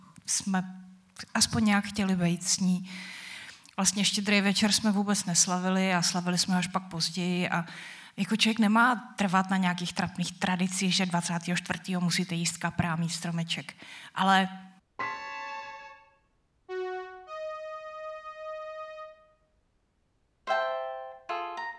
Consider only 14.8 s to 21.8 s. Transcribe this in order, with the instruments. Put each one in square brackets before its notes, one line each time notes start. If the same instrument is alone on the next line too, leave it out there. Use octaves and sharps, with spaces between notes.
[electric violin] C#5 A5 [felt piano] C6 B6
[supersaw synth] F#4
D#5
[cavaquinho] C5 E5 G5 A5
F4 G#4 A4
A#5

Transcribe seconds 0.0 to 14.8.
jsme aspoň nějak chtěli být s ní. Vlastně štědrý večer jsme vůbec neslavili a slavili jsme až pak později a jako člověk nemá trvat na nějakých trapných tradicích, že 24. musíte jíst kaprá, mít stromeček. Ale